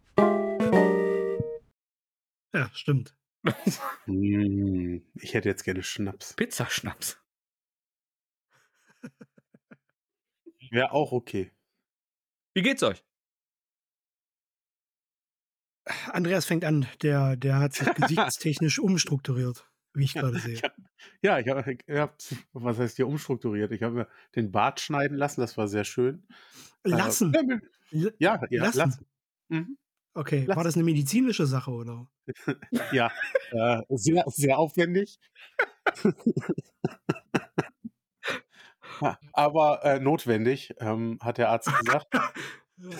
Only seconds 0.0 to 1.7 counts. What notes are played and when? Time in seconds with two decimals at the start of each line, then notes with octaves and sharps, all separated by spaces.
0.18 G#3 F4 G4 E5
0.60 A3 B4
0.73 F#3 G#3 D4 G4 A#4 D#5